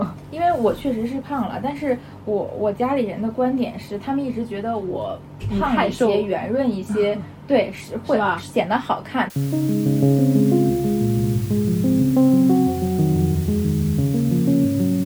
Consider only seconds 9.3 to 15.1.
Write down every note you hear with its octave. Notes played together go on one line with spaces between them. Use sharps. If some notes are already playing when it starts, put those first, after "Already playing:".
C#3
D#4
G#3
C#3
C#3
C4
G#3
F4
C2
G#3
A#2
C2
G#2
G#3
F3
C4
C#3
C4
F#3
F#4
F2
F#3
D#3
F2
D#2
G#3
D#3
D#2
C#3
A#3
F3
C#4
G#2
F#3